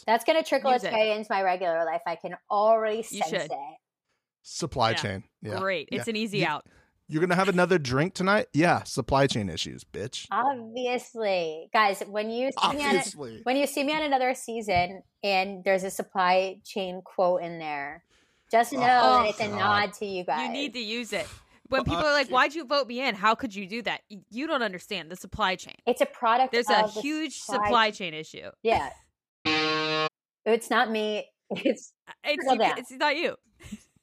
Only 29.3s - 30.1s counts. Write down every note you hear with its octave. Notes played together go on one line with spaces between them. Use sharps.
D#3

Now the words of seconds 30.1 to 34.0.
it's not me. It's It's you, it's not you.